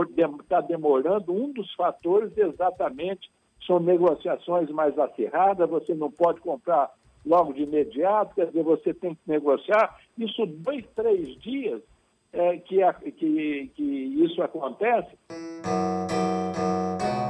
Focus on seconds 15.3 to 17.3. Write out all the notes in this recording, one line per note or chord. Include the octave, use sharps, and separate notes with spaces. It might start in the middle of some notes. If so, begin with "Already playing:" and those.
Already playing: E3
F#2 E3
F#2 E3 G4
F#2 E3
C#2 B2 F#4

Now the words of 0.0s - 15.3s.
está demorando. Um dos fatores exatamente são negociações mais acirradas. Você não pode comprar logo de imediato, quer dizer, você tem que negociar. Isso dois, três dias é, que, a, que, que isso acontece,